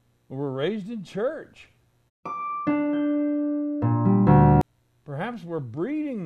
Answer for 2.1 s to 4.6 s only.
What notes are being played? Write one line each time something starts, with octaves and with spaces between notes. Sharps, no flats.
D6
D4
G6
A#2
G3
D2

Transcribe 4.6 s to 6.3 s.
Perhaps we're breeding